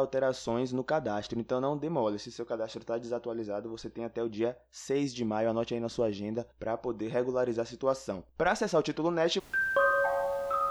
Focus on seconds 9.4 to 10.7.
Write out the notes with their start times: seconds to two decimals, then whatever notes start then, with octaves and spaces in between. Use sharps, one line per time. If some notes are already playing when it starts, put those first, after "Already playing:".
9.54 G6
9.76 C#5 C6 D#6 G6
10.04 F5 G5 A5
10.51 D#6 E6